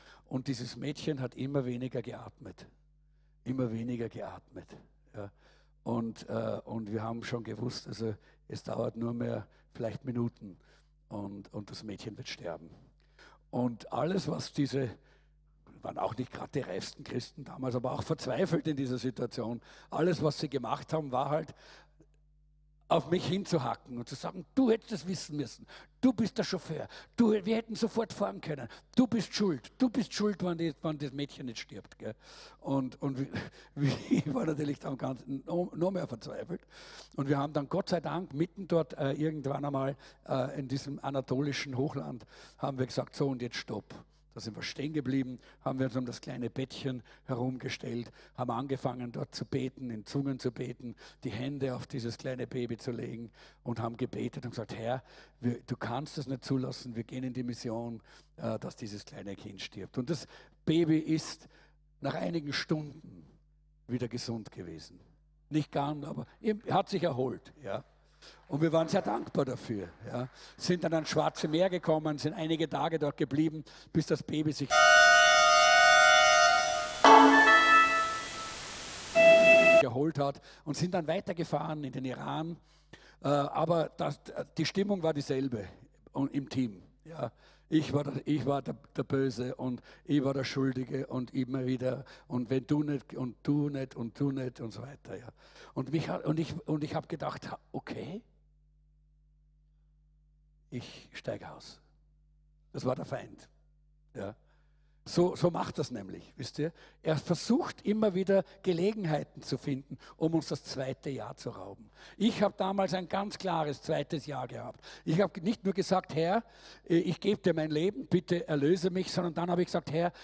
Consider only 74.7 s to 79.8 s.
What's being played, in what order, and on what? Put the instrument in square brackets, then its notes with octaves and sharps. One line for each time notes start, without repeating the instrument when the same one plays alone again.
[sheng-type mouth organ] D#5 F5 F#5 F#6
[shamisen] C#4 E4 A4
[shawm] A5
E5
[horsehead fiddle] E5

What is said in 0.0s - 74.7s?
Und dieses Mädchen hat immer weniger geatmet immer weniger geatmet. Ja. Und, äh, und wir haben schon gewusst, also es dauert nur mehr vielleicht Minuten und, und das Mädchen wird sterben. Und alles, was diese, waren auch nicht gerade die reifsten Christen damals, aber auch verzweifelt in dieser Situation, alles, was sie gemacht haben, war halt, auf mich hinzuhacken und zu sagen, du hättest es wissen müssen, du bist der Chauffeur, du, wir hätten sofort fahren können, du bist schuld, du bist schuld, wenn, die, wenn das Mädchen nicht stirbt. Gell? Und, und ich war natürlich dann ganz, noch, mehr verzweifelt. Und wir haben dann Gott sei Dank mitten dort äh, irgendwann einmal äh, in diesem anatolischen Hochland, haben wir gesagt, so und jetzt stopp. Da sind wir stehen geblieben, haben wir uns um das kleine Bettchen herumgestellt, haben angefangen dort zu beten, in Zungen zu beten, die Hände auf dieses kleine Baby zu legen und haben gebetet und gesagt, Herr, wir, du kannst es nicht zulassen, wir gehen in die Mission, äh, dass dieses kleine Kind stirbt. Und das Baby ist nach einigen Stunden wieder gesund gewesen. Nicht ganz, aber er hat sich erholt. Ja. Und wir waren sehr dankbar dafür. Ja. Sind dann ans Schwarze Meer gekommen, sind einige Tage dort geblieben, bis das Baby sich